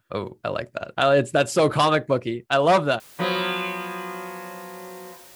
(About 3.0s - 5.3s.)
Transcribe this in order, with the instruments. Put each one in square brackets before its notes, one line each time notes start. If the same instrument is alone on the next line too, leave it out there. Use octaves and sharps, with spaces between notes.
[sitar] F3 F#3 B3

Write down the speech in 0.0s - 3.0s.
Oh, I like that. I, it's that's so comic booky. I love that.